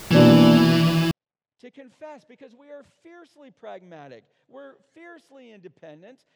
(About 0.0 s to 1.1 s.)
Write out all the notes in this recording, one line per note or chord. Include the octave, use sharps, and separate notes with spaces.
B2 E3 A#3 D4 F#4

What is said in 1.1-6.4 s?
to confess because we are fiercely pragmatic. We're fiercely independent.